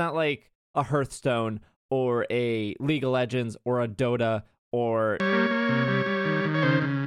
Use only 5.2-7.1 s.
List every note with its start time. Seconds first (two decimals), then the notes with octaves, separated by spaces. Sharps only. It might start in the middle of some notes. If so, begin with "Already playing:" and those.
Already playing: G3 C#5
5.33 A#3
5.51 A#3
5.69 C3
5.88 G3
6.06 G3
6.25 D#3
6.44 D#3
6.54 C#5
6.62 C#3 C5
6.82 C#3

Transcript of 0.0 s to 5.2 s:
not like a hearthstone or a league of legends or a dota or